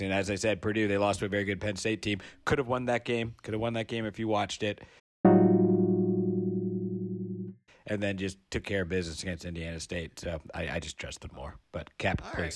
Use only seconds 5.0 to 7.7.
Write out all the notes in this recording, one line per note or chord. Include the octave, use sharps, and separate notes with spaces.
A2 F#3 G3 D#4 F4 F#4